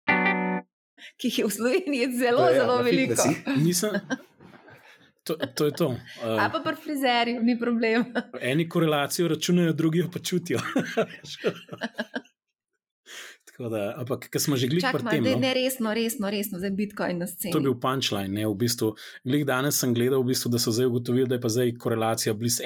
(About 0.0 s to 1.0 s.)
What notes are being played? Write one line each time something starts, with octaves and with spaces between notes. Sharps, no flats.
F#3 B3 D4 G4
G4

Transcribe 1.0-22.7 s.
ki jih je v Sloveniji zelo, ja, zelo veliko. Nisem. To, to je to. Uh, A pa pri frizerju, ni problem. Eni korelacijo računajo, drugi pa čutijo. Da, ampak, ker smo že gledali pri tem. No, ne, resno, resno, resno, za Bitcoin na sceni. To je bil punčline. V bistvu, danes sem gledal, v bistvu, da so zdaj ugotovili, da je pa zdaj korelacija blizu